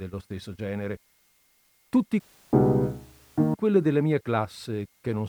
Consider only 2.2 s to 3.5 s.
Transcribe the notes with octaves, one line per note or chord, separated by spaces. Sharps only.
C#2 B2 G3 B3 D#4
D#3 A#3